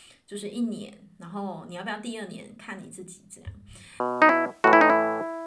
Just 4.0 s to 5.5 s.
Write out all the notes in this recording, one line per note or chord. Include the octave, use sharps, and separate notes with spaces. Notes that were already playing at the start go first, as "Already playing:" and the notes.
Already playing: B2
D#4
E4
A2 E3 F#4
E4
D#4
E4